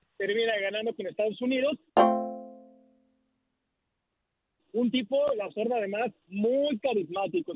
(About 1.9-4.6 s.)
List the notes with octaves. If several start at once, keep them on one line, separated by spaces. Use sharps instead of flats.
A3 C4 F4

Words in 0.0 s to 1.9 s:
termina ganando con Estados Unidos.